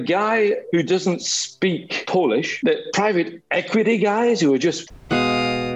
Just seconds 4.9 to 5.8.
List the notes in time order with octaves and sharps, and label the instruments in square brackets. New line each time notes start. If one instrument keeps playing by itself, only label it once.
[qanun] B2 G#3 F#5 [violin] F5 D#6